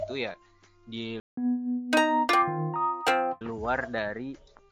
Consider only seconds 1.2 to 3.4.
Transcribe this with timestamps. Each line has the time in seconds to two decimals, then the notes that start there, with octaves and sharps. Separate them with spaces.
1.37 B3
1.93 D#4 A#5
2.29 C4 F4 D6
2.47 D#3
2.74 A#5 D#6
3.07 F3 C4 G5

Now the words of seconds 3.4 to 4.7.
luar dari